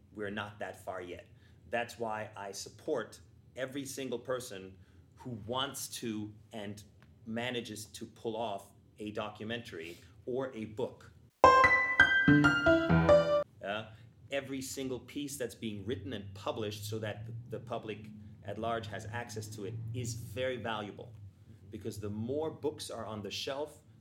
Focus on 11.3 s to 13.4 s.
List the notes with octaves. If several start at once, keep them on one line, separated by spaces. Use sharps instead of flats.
C5
B6
G6
D3
F6
E4
E2
D5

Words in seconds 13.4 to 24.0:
yeah? every single piece that's being written and published so that the public at large has access to it is very valuable because the more books are on the shelf,